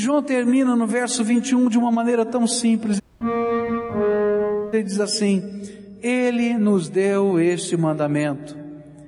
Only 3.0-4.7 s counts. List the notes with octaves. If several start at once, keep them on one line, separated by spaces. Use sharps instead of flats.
A#3
G#3